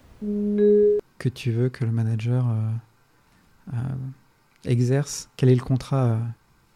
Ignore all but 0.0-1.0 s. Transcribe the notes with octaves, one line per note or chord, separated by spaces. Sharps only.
G#3
G#4